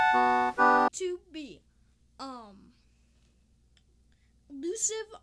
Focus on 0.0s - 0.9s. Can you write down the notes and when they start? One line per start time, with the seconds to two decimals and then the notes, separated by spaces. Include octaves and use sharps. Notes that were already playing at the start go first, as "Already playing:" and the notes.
Already playing: F#5 A5
0.13 B3 F#4
0.58 B3 D4 G4 B4